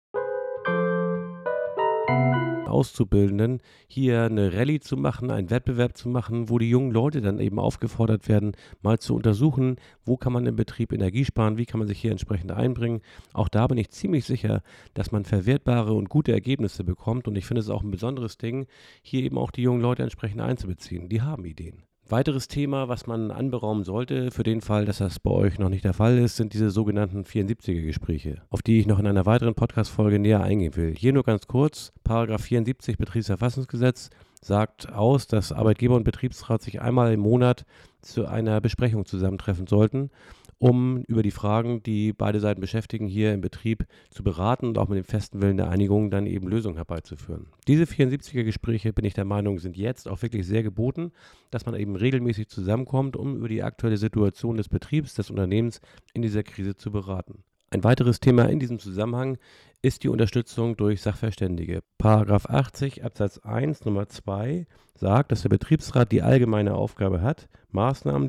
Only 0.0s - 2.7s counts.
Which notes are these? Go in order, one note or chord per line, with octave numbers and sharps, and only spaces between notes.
G#4 B4 C5
F3 A4 C5 C6 D6 G6
B4 D5 D#5
G4 A4 D#5 A#5 B5
C3 B3 E5 F#5 B5 C7
E4 F4 B5 F#6